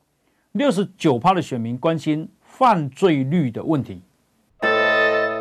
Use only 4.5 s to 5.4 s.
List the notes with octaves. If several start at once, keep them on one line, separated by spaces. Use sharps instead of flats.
A2 A4 B4 C5 D#5 E5 A6